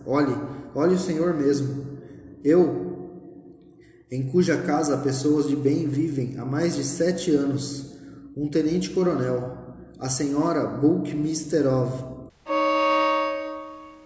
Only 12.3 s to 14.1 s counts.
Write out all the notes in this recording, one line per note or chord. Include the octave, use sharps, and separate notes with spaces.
D#4 C#5